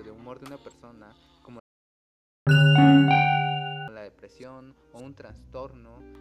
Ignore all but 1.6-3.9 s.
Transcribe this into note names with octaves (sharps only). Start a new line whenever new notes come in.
D3 F#6 F7
C#4 F#5
F#5 G5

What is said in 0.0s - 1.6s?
de humor de una persona, como